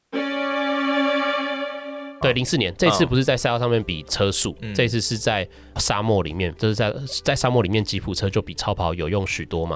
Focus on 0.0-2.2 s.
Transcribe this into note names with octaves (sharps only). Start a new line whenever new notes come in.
C#4 D5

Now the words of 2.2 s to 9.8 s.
对，零四年这次不是在赛道上面比车速，嗯、这次是在沙漠里面，就是在在沙漠里面，吉普车就比超跑有用许多嘛。